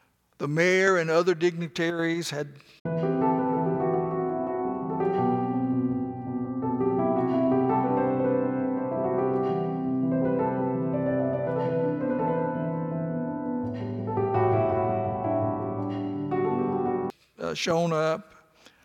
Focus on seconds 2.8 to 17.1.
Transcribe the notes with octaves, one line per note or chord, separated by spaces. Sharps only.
E3 B4
C4 G4
E3 A4
E3 B4
E3 A4
G4
E3
F#4
E3 F#4
C4 F#4
C4 E4
C4 F#4
G3
E3
A4
F#3 G4
B2
C4
C4
B2
B2
C4
B2
C4
B2 A4
F#3 G4
B2 E4
C3 F#4
C3 E4
C3 G4
G3 A4
D4 B4
C5
C3
C5
D4 B4
C3
C3
C3 C5
E4
G3
F#4
C3 G4
G3
E3
C4
C3
E3
C5
G3 B4
C3 A4
G3
E3
C3 D5
D5
C3
E5
C3 D5
E3 B4
A4
E3 B4
D4
B3 C5
B4
E3 A4
B4
D4
E3
E3
E3
B3
D4
B3
A2
G3
G3
A4
A2 G4
A2 F#4
A2 E4
A2 F#4
G3
A2
D4 E4
A2
G3
D4
D4
D3
G3 F#4
A4
B3
G4
G3
F#4
G3 F#4